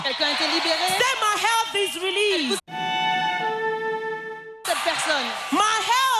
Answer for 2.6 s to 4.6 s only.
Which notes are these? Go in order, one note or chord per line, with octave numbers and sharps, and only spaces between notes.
F#5 A5
A4